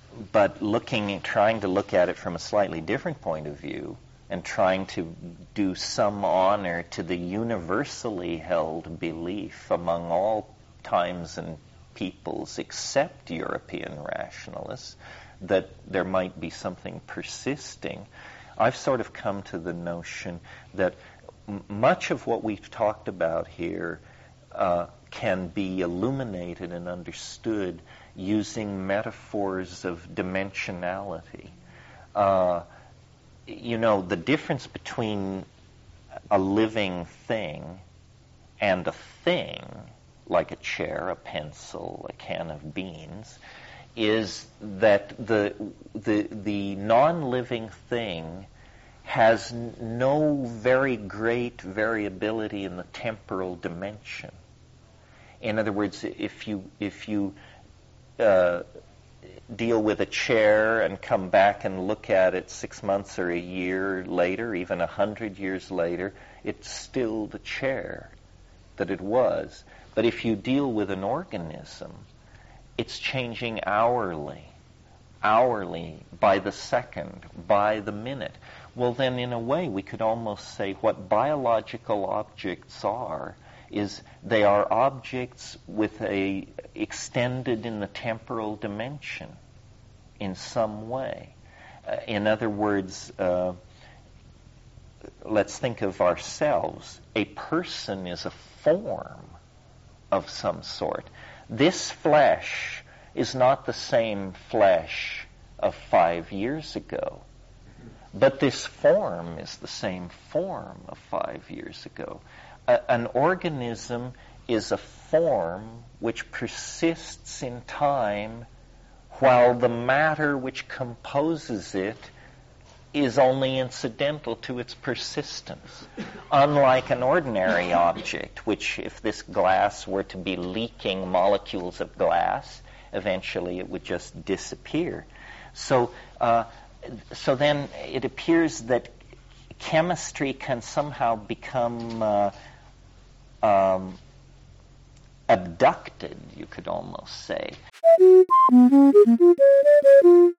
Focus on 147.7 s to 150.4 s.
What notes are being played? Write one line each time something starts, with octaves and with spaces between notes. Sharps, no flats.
E5
F#4
C6
B3
C#4
G#4
A#3
F4
C#5
D5
C#5
F4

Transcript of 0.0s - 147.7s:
but looking, trying to look at it from a slightly different point of view, and trying to do some honor to the universally held belief among all times and peoples except European rationalists that there might be something persisting. I've sort of come to the notion that much of what we've talked about here uh, can be illuminated and understood using metaphors of dimensionality. Uh, you know, the difference between a living thing and a thing, like a chair, a pencil, a can of beans, is that the, the, the non-living thing has no very great variability in the temporal dimension. In other words, if you if you uh, deal with a chair and come back and look at it six months or a year later, even a hundred years later, it's still the chair that it was. But if you deal with an organism, it's changing hourly, hourly, by the second, by the minute. Well, then, in a way, we could almost say what biological objects are is they are objects with a extended in the temporal dimension in some way. Uh, in other words, uh, let's think of ourselves. A person is a form of some sort. This flesh is not the same flesh of five years ago. But this form is the same form of five years ago. A, an organism is a form which persists in time while the matter which composes it is only incidental to its persistence. Unlike an ordinary object, which if this glass were to be leaking molecules of glass, eventually it would just disappear. So uh, so then it appears that chemistry can somehow become uh, um, abducted, you could almost say.